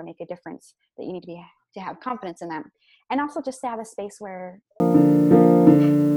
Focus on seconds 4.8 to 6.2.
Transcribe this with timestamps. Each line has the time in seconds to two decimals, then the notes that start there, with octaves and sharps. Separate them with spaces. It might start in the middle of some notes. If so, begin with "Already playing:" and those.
Already playing: D3 F3 A#3
4.94 D3
5.31 F3 A#3
5.67 D3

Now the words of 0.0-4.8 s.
make a difference that you need to be to have confidence in that. And also just to have a space where